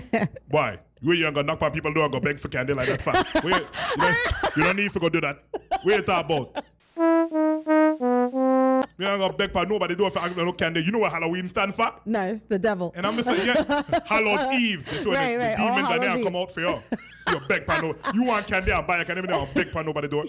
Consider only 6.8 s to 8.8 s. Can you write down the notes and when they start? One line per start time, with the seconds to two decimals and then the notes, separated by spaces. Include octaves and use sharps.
6.99 E4
7.33 D#4
7.68 D#4
8.01 B3
8.35 C4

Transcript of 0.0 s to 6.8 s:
Why? You ain't gonna knock on people door and go beg for candy like that. Fat. We, you, don't, you don't need to go do that. We ain't talk about.